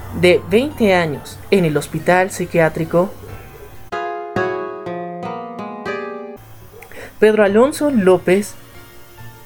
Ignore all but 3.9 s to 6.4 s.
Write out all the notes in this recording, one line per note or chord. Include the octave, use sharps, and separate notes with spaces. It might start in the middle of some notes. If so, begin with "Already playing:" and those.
F4 G#4 B4 F5
E4 F#4 G#4 C#5
F3
A#3 B3
G#3
G4 G#4 D5